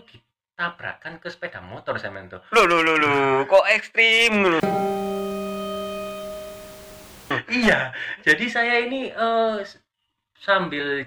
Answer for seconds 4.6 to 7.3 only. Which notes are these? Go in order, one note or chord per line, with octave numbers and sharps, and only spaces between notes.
G3 D#5